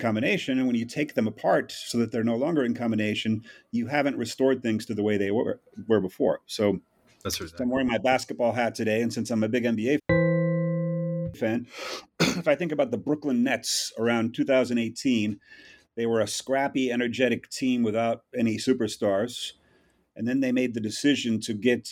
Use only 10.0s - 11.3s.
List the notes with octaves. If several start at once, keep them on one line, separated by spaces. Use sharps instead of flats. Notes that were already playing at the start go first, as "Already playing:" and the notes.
E3 C5 B6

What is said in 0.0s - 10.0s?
combination and when you take them apart so that they're no longer in combination you haven't restored things to the way they were, were before so that's right. I'm wearing my basketball hat today, and since I'm a big NBA